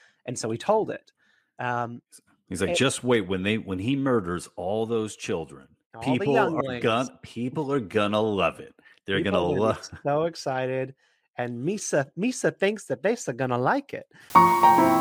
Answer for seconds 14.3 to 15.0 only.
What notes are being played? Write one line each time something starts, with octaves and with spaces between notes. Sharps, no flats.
F3 A#5 C#6
G5 A#5
C4 E4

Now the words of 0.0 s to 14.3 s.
and so he told it. Um, He's like, it, just wait when they when he murders all those children, all people are gonna people are gonna love it. They're gonna love. So excited, and Misa Misa thinks that they're gonna like it,